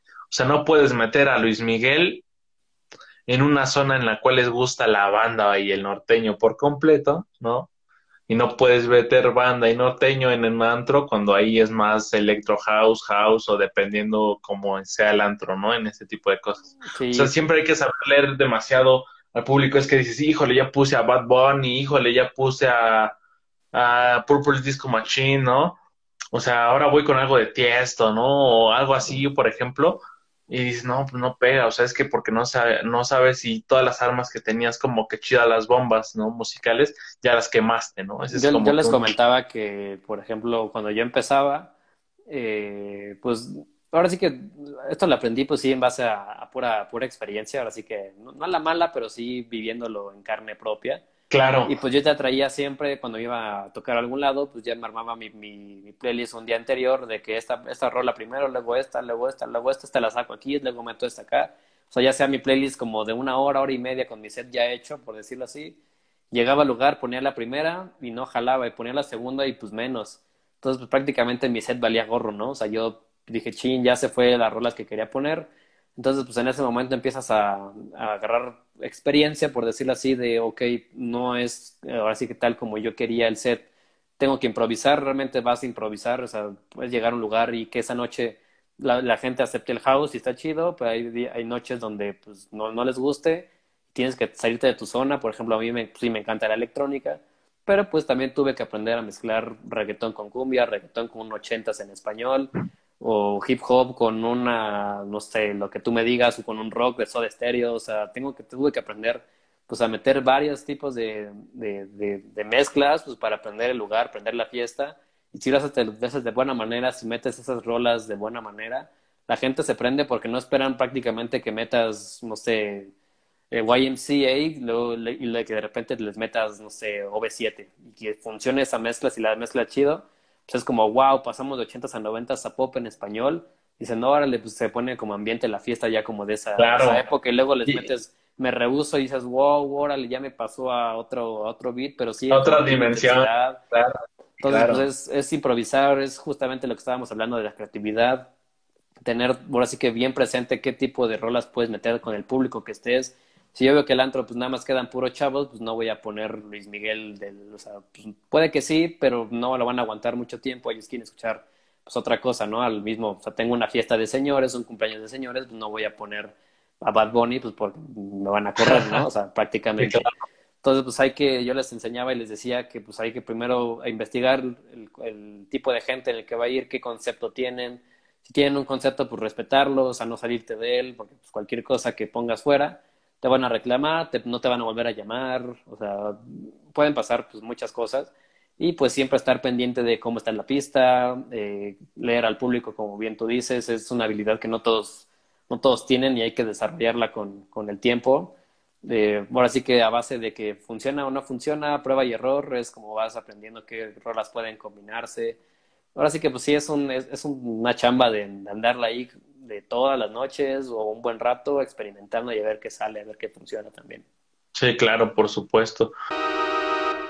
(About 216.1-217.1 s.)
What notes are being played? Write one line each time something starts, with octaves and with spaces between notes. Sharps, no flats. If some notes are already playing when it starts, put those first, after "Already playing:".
D#4 E4 F#4 G4 A#4 D#5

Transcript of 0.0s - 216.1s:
O sea, no puedes meter a Luis Miguel en una zona en la cual les gusta la banda y el norteño por completo, ¿no? y no puedes meter banda y norteño en el antro cuando ahí es más electro house, house o dependiendo cómo sea el antro, ¿no? En ese tipo de cosas. O sea, siempre hay que saber leer demasiado al público. Es que dices, híjole, ya puse a Bad Bunny, híjole, ya puse a, a Purple Disco Machine, ¿no? O sea, ahora voy con algo de Tiesto, ¿no? O algo así, por ejemplo y dices, no, pues no pega, o sea, es que porque no, sabe, no sabes si todas las armas que tenías como que chidas las bombas, ¿no? Musicales, ya las quemaste, ¿no? yo, les comentaba que, por ejemplo, cuando yo empezaba, eh, pues ahora sí que esto lo aprendí pues sí en base a, pura, pura experiencia, ahora sí que no, no, a la mala, pero sí viviéndolo en carne propia. Claro. Y pues yo te traía siempre, cuando iba a tocar a algún lado, pues ya me armaba mi, mi, playlist un día anterior de que esta, esta rola primero, luego esta, luego esta, luego esta, esta la saco aquí, luego meto esta acá. O sea, ya sea mi playlist como de una hora, hora y media con mi set ya hecho, por decirlo así. Llegaba al lugar, ponía la primera y no jalaba, y ponía la segunda y pues menos. Entonces, pues prácticamente mi set valía gorro, ¿no? O sea, yo dije, chin, ya se fue las rolas que quería poner entonces, pues en ese momento empiezas a, agarrar experiencia, por decirlo así, de, ok, no es ahora sí que tal como yo quería el set, tengo que improvisar, realmente vas a improvisar, o sea, puedes llegar a un lugar y que esa noche la, gente acepte el house y está chido, pero hay, hay noches donde pues no, no les guste, tienes que salirte de tu zona, por ejemplo, a mí me, sí me encanta la electrónica, pero pues también tuve que aprender a mezclar reggaetón con cumbia, reggaetón con un ochentas en español, o hip hop con una, no sé, lo que tú me digas, o con un rock de Soda Stereo, o sea, tengo que, tuve que aprender, pues, a meter varios tipos de, de, de, mezclas, pues, para aprender el lugar, aprender la fiesta, y si lo haces de, buena manera, si metes esas rolas de buena manera, la gente se prende porque no esperan prácticamente que metas, no sé, eh, YMCA luego, y que de repente les metas, no sé, OV7 y que funcione esa mezcla, si la mezcla chido, pues es como, wow, pasamos de 80 a 90 a pop en español. Dicen, no, órale, pues se pone como ambiente la fiesta ya como de esa, época. Y luego les metes, me rehuso y dices, wow, órale, ya me pasó a otro, a otro beat, pero sí. Otra dimensión. Claro. Entonces, pues es, es, improvisar, es justamente lo que estábamos hablando de la creatividad. Tener, ahora sí que bien presente qué tipo de rolas puedes meter con el público que estés si yo veo que el antro pues nada más quedan puros chavos, pues no voy a poner Luis Miguel del, o sea, pues, puede que sí, pero no lo van a aguantar mucho tiempo, ellos quieren escuchar pues otra cosa, ¿no? Al mismo, o sea, tengo una fiesta de señores, un cumpleaños de señores, pues no voy a poner a Bad Bunny, pues porque me van a correr, ¿no? O sea, prácticamente. Entonces, pues hay que, yo les enseñaba y les decía que pues hay que primero investigar el, tipo de gente en el que va a ir, qué concepto tienen. Si tienen un concepto, pues respetarlo, o sea, no salirte de él, porque pues, cualquier cosa que pongas fuera, te van a reclamar, no te van a volver a llamar, o sea, pueden pasar pues muchas cosas. Y pues siempre estar pendiente de cómo está la pista, eh, leer al público, como bien tú dices, es una habilidad que no todos, no todos tienen y hay que desarrollarla con, con el tiempo eh, ahora sí que a base de que funciona o no funciona, prueba y error, es como vas aprendiendo qué rolas pueden combinarse. Ahora sí que pues sí es, un, es, una chamba de, andarla ahí de todas las noches o un buen rato experimentando y a ver qué sale, a ver qué funciona también. Sí, claro, por supuesto.